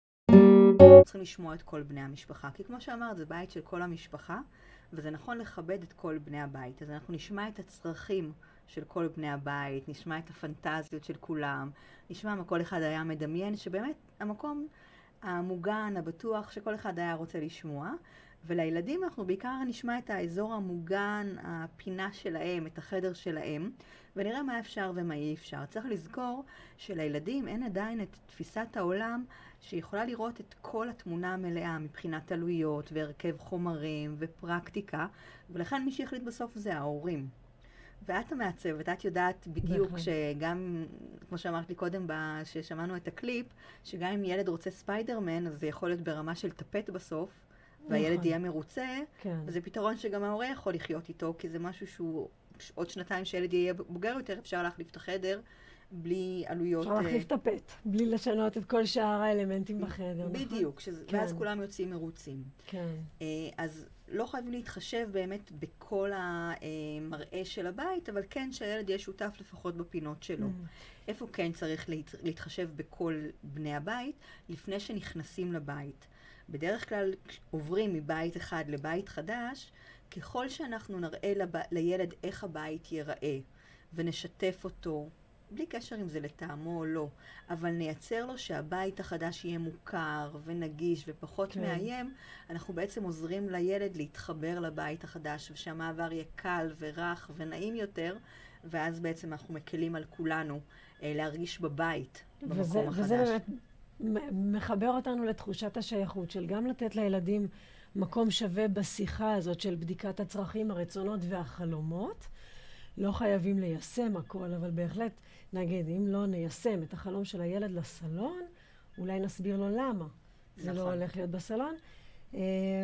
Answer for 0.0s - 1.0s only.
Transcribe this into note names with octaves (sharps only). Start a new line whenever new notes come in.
G3 A#3
G2 C#4 F#4 C#5